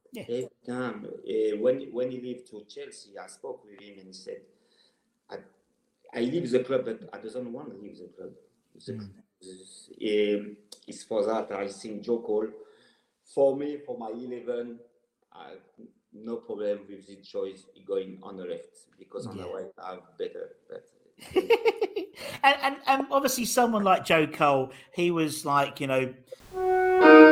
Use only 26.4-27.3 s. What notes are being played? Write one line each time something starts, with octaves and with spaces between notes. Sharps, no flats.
F#4
D#4 A#4